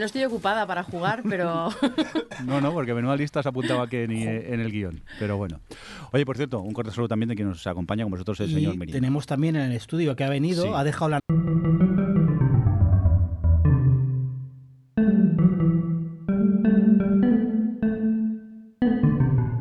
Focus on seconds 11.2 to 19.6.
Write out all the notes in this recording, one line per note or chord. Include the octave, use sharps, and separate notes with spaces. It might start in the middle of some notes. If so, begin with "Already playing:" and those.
E3
E3
E3
F#3
G3
E3
D3
C3
A2
G2
E2
F#2
E2
E2
D3
C3
A3
G3
F#3
E3
E3
F#3
E3
G3
A3
G3
A3
G3
A3
G3
B3
A3
A3
B3
A3
D3
C3
B2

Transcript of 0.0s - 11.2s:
estoy ocupada para jugar, pero No, no, porque menuda lista se apuntaba que ni en el guion. Pero bueno. Oye, por cierto, un corte saludo también de quien nos acompaña con vosotros, el Y señor Merino. tenemos también en el estudio que ha venido, Sí. ha dejado la